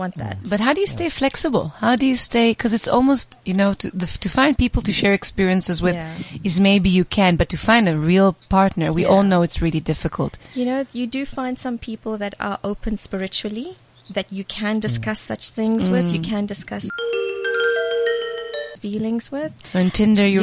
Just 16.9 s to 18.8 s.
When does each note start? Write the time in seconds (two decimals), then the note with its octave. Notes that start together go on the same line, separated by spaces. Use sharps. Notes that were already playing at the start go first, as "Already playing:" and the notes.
Already playing: F6
16.98 A#4
17.13 G4
17.29 G4
17.45 A#4 G6
17.54 F6
17.60 A#4 G6
17.76 E5
17.91 A#4
18.06 A4 A#6
18.21 A4
18.38 A4
18.54 D5